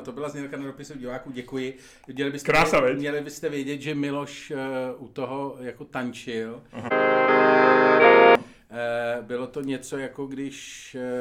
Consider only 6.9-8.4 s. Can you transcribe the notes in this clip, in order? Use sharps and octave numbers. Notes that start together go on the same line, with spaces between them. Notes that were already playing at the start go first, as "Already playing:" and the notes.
Already playing: C3 D#3 G#3 C4 C5
C3 D#3 G#3
C3 F3 G#3 A#3 A#4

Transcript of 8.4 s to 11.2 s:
Uh, bylo to něco jako když